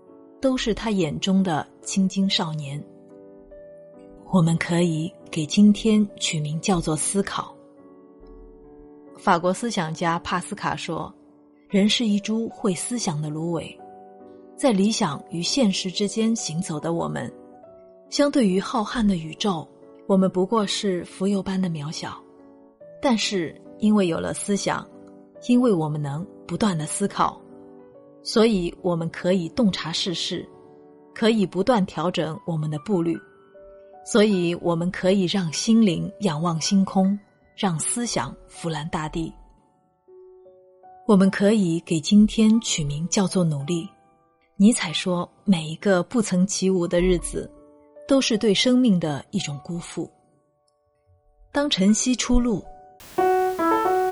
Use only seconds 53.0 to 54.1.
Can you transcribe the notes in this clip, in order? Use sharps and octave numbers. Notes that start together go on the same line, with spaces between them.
F#4
E4
A4
F#4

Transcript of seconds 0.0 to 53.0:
都是他眼中的青筋少年。我们可以给今天取名叫做思考。法国思想家帕斯卡说：“人是一株会思想的芦苇，在理想与现实之间行走的我们，相对于浩瀚的宇宙，我们不过是蜉蝣般的渺小。但是因为有了思想，因为我们能不断的思考，所以我们可以洞察世事，可以不断调整我们的步履。”所以，我们可以让心灵仰望星空，让思想俯览大地。我们可以给今天取名叫做努力。尼采说：“每一个不曾起舞的日子，都是对生命的一种辜负。”当晨曦初露，